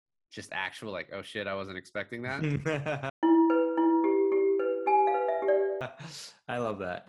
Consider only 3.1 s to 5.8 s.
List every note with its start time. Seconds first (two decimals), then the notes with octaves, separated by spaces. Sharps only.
3.23 E4
3.50 B4
3.77 E4
4.04 G4
4.32 G4
4.59 B4
4.86 G4 G#5
5.07 F5
5.14 B4
5.28 E5
5.42 G4
5.48 D5